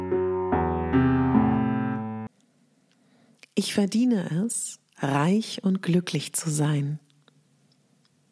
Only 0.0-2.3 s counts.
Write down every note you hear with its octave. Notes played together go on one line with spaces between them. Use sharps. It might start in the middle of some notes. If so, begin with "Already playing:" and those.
Already playing: F#2
F#3
E2
C3
A2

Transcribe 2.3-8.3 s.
Ich verdiene es, reich und glücklich zu sein.